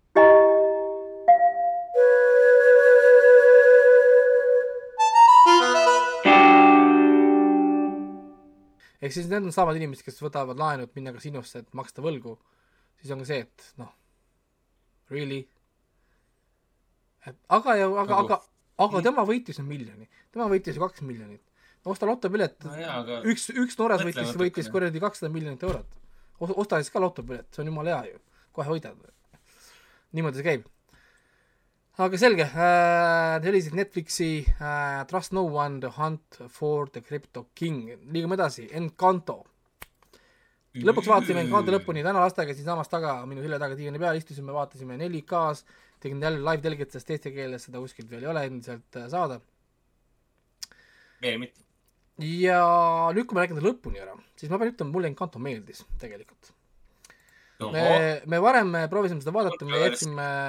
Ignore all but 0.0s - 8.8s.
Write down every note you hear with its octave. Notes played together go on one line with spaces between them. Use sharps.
E4 G4 D#5 G#5 A#5
F5
B4 C#5
A5
A#5
B5
F4
B3
E5
B4
G3 D4 F#4 G4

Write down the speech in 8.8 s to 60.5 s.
ehk siis need on samad inimesed, kes võtavad laenu, et minna kasiinosse, et maksta võlgu, siis on ka see, et noh, really? et aga, aga, Nagu- aga, aga tema võitis ju miljoni, tema võitis ju kaks miljonit. osta lotopilet no aga üks, üks Norras võitis, võitis kuradi kakssada miljonit eurot. osta siis ka lotopilet, see on jumala hea ju, kohe võidad. Niimoodi see käib. aga selge äh,, siis Netflixi äh, Trust no one the hunt for the crypto king, liigume edasi, Encanto. lõpuks vaatasime Encanto lõpuni, täna lastega siinsamas taga, minu selja taga diivani peal istusime, vaatasime 4K-s, tegin jälle live telgit, sest eesti keeles seda kuskilt veel ei ole endiselt äh, saada veel mitte. ja nüüd, kui ma räägin ta lõpuni ära, siis ma pean ütlema, mulle Encanto meeldis tegelikult. me, me varem me proovisime seda vaadata, me jätsime